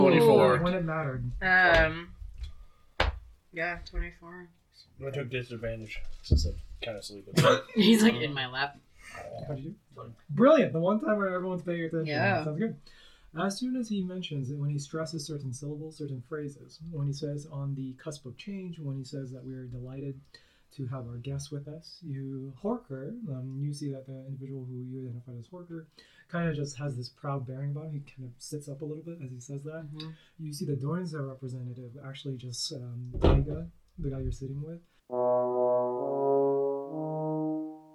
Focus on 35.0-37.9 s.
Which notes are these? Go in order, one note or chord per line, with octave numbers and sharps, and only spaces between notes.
B2
B2
C#3
D#3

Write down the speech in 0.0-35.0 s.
24. When it mattered. Um. Yeah, twenty-four. I took disadvantage since I'm kind of sleeping. He's like in my lap. How'd you do? Brilliant. The one time where everyone's paying attention. Yeah. Sounds good. As soon as he mentions it, when he stresses certain syllables, certain phrases, when he says on the cusp of change, when he says that we are delighted to have our guests with us, you, Horker, um, you see that the individual who you identified as Horker kind of just has this proud bearing about him. He kind of sits up a little bit as he says that. Mhm. You see the Doinza representative actually just, um, Taiga, the guy you're sitting with,